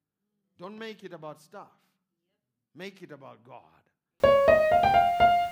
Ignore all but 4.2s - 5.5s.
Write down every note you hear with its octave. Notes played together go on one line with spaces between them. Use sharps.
C#5
D#5
F5
G5
F5
F5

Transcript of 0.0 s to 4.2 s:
Don't make it about stuff, make it about God